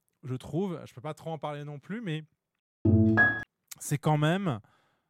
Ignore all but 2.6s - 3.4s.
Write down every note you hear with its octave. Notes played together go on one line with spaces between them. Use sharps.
A2
G#6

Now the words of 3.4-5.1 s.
c'est quand même